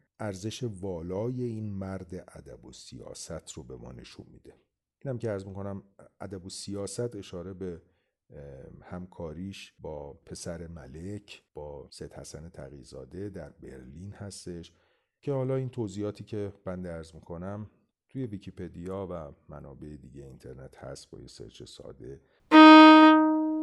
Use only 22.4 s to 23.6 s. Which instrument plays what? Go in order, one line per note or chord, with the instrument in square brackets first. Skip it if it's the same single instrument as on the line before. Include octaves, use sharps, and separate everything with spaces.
[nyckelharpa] D#4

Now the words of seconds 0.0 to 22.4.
ارزش والای این مرد ادب و سیاست رو به ما نشون میده. اینم که عرض می‌کنم ادب و سیاست اشاره به همکاریش با پسر ملک با سید حسن تقیزاده در برلین هستش. که حالا این توضیحاتی که بنده عرض می‌کنم توی ویکیپدیا و منابع دیگه اینترنت هست با یه search ساده